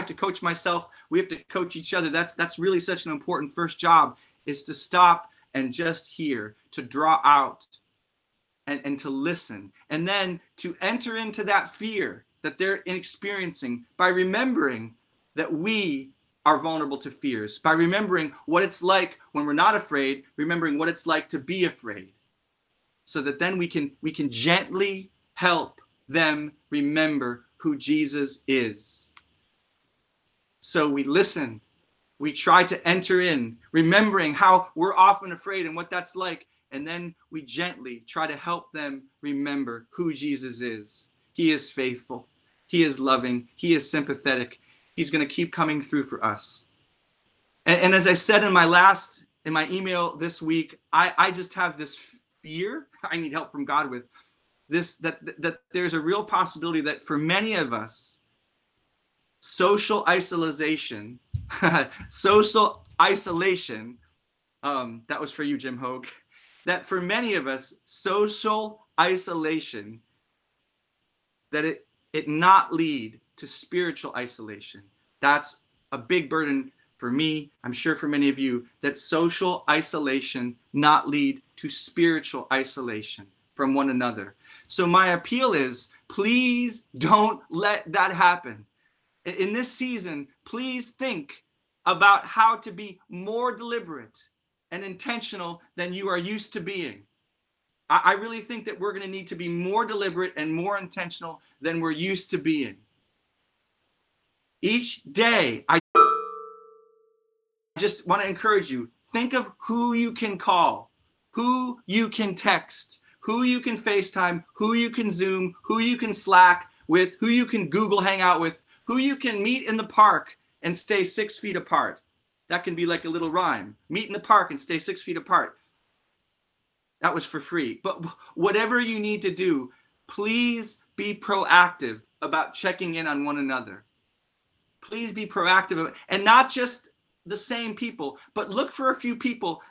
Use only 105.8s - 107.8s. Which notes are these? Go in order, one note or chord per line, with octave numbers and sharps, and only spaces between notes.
A4 A#4 D6 E6